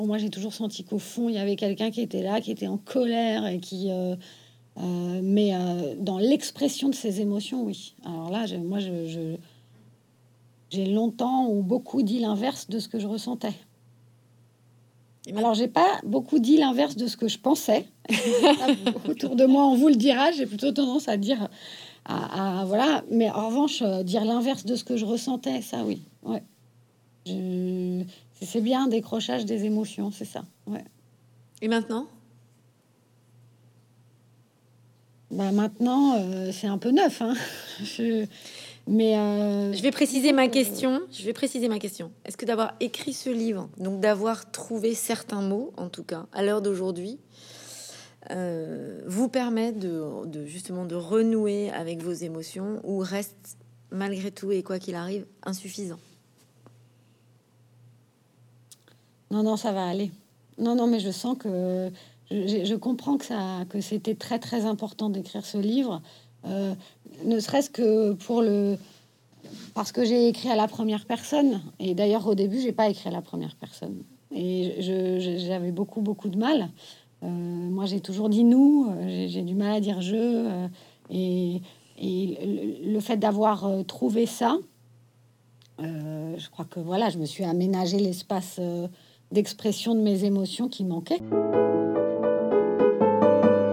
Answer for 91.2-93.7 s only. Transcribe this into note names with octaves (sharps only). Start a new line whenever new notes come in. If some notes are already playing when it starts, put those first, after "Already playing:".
Already playing: A2
A3 E4 G#4
A2 G#4 B4
E3
A3 B4 D5
A3
B4 D5
A3
G#4 B4
F3
G#3 G#4 B4
G#2 A4 C5
G#2 B4 D5
G#2 B4 D5